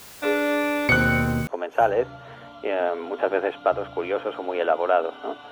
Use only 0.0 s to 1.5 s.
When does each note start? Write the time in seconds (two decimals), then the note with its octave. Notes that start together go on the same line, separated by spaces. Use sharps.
0.22 D4 G#4 B4 F5
0.89 D#2 B2 C4 F#6 C#7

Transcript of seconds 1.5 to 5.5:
comensales, eh, muchas veces platos curiosos o muy elaborados,